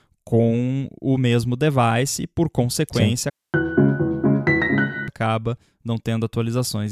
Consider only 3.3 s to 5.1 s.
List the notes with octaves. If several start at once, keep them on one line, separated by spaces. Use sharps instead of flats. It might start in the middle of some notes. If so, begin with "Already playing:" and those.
E2 F#6
C#3 G#3
E2
C#3 G#3
E2 B6
A#6
C#3 G#3
F#6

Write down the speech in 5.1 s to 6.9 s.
acaba não tendo atualizações.